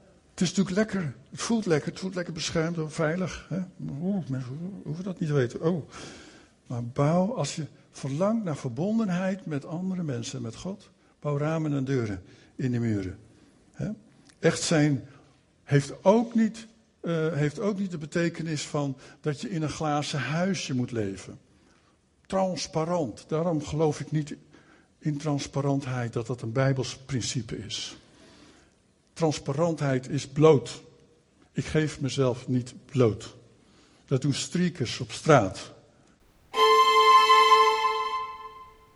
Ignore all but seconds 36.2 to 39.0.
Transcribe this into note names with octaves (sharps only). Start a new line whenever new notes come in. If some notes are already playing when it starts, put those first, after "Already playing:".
A4 C6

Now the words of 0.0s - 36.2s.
het is natuurlijk lekker. Het voelt lekker. Het voelt lekker beschermd en veilig. Hè? Mensen hoeven dat niet te weten. Oh. Maar bouw, als je verlangt naar verbondenheid met andere mensen, met God, bouw ramen en deuren in de muren. Hè? Echt zijn heeft ook, niet, uh, heeft ook niet de betekenis van dat je in een glazen huisje moet leven. Transparant. Daarom geloof ik niet in transparantheid dat dat een Bijbels principe is. Transparantheid is bloot. Ik geef mezelf niet bloot. Dat doen streakers op straat.